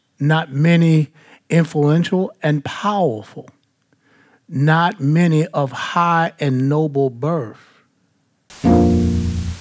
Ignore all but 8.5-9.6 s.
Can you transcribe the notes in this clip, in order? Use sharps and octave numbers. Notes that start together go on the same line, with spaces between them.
D#1 F2 A#3 D4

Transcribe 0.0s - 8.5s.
not many influential and powerful, not many of high and noble birth.